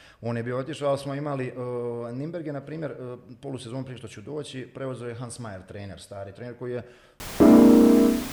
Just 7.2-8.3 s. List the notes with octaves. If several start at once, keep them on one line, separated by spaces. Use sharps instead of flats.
G#3 A#3 C4 D4 E4 A#4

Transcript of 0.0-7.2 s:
On je bio otišao, ali smo imali, uh, Nimberge, na primjer, uh, polusezon prije što ću doći, preuzeo je Hans Mayer, trener, stari trener koji je